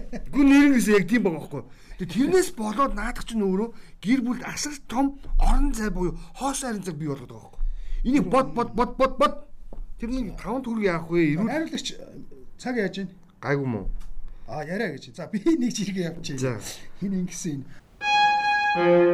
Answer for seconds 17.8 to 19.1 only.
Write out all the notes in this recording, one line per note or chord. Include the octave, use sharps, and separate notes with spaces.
G#5
G#5
F3